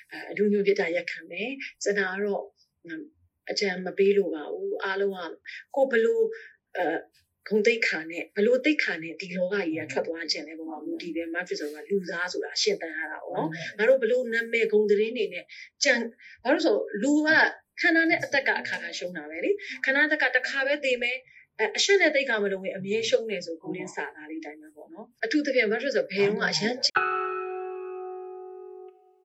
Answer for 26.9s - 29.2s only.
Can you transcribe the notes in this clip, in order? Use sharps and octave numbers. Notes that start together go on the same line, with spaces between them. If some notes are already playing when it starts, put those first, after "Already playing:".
F#4 G#4 G#5 E6 F#6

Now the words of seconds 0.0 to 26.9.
အလူညွတ်ပြတာရက်ခံမယ်ကျွန်တော်ကတော့အကြံမပေးလို့ပါဘူးအားလုံးကကိုဘလို့အဲဂုံတိတ်ခါနဲ့ဘလို့တိတ်ခါနဲ့ဒီလောကကြီးကထွက်သွားခြင်းလဲပေါ့မူဒီပဲမဖစ်ဆိုတာလူသားဆိုတာရှင်းတန်ရတာပေါ့နော်ငါတို့ဘလို့နာမည်ဂုံသတင်းနေနဲ့ကြံဘာလို့ဆိုလူကခန္ဓာနဲ့အသက်ကအခါခါရှုံးတာပဲလေခန္ဓာအသက်ကတစ်ခါပဲသိမယ်အဲအရှက်နဲ့တိတ်ကမလုံးဝင်အမြဲရှုံးနေဆိုကိုရင်းစာသားလေးတိုင်းပဲပေါ့နော်အထူးသဖြင့်ဘာလို့ဆိုဘယ်တော့မှအရန်